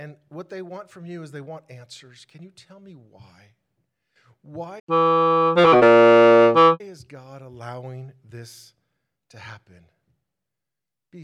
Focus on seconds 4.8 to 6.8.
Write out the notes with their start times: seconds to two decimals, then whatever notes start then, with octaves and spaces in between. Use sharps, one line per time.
4.90 E3
5.57 F3
5.65 E3
5.73 B2
5.82 A#2
6.56 E3